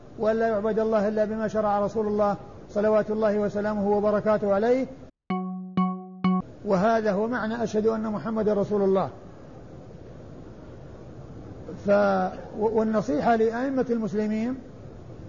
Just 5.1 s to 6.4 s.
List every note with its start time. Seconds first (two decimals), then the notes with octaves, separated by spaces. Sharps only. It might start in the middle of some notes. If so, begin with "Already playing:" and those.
5.30 F#3
5.77 F#3
6.24 F#3